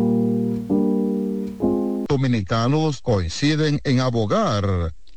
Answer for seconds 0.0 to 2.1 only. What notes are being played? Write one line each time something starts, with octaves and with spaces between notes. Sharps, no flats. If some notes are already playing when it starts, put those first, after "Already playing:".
Already playing: A#2 G3 A#3
G3 A#3 D4
G#3 C4 F4 G#4